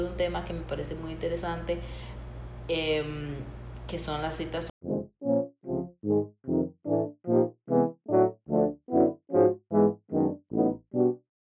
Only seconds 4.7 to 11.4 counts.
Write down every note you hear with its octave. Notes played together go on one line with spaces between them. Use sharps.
F#1 F2 C3 D#3 G#3
A#2 F3 A#3 C#4
C#2 C3 F3
G#2 D#3 G#3
F2 C3 D#3
A2 E3 A3 D4
A#2 F3 A#3 D#4 G4
C3 E3 G#3 B3
A2 F#3 A3 D4 F#4
D2 D3 F3 A3 D4
F#2 D3 F#3 B3 E4
G#2 F3 G#3 C#4 F#4
G#2 E3 G#3 B3
F#2 D#3 G#3 B3 D4
A1 A2 F#3 B3 D#4
B2 G3 B3 D4 F#4